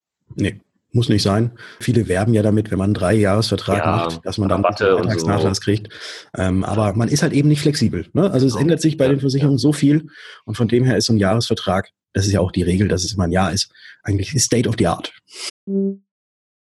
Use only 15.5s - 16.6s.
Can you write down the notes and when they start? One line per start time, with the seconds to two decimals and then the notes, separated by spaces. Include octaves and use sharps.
15.68 G3